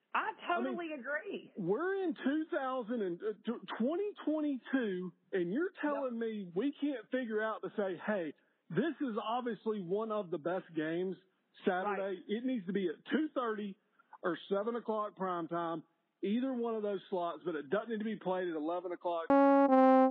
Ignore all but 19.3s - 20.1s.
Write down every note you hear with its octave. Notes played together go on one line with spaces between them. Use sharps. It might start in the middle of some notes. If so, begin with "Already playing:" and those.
Already playing: C#4
C4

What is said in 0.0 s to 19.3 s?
I totally agree. We're in 2000 and uh, 2022, and you're telling me we can't figure out to say, hey, this is obviously one of the best games Saturday. It needs to be at 2:30 or 7 o'clock prime time, either one of those slots, but it doesn't need to be played at 11 o'clock,